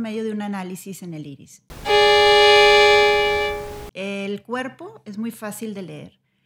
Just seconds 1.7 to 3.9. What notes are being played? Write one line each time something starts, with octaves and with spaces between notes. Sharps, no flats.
G#4 D5